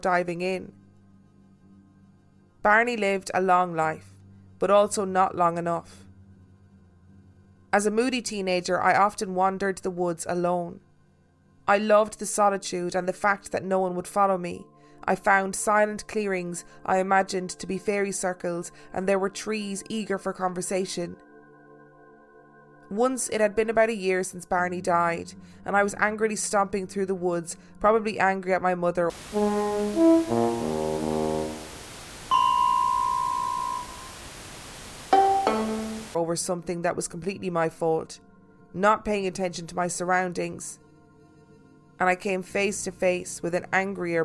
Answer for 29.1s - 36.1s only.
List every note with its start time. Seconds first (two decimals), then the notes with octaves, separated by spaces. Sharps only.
29.34 G#3
29.95 E4
30.29 A#2
30.60 D#2
31.00 D#2
32.31 B5 C6
35.13 G4
35.47 A3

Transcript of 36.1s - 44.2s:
over something that was completely my fault, not paying attention to my surroundings. And I came face to face with an angrier